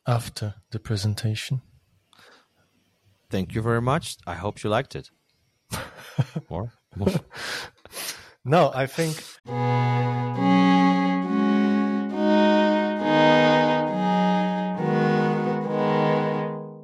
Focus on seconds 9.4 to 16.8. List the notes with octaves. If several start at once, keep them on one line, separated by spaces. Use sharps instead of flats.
B2 B3 G#4
F#3 C#4 G#4
G#3 C#4 F#4
G#3 D#4 F#4
D#3 B3 D#4 G#4
F#3 D#4 G#4
D#3 G#3 B3 F#4
D#3 G#3 B3